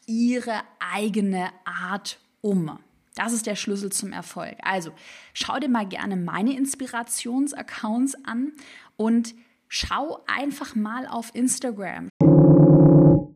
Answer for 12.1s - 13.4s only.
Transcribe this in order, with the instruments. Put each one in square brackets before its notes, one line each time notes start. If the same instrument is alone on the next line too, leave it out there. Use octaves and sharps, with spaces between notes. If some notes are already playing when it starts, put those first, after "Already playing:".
[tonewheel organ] D3 D#3 F3 C#4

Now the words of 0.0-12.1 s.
ihre eigene Art um. Das ist der Schlüssel zum Erfolg. Also schau dir mal gerne meine Inspirationsaccounts an und Schau einfach mal auf Instagram.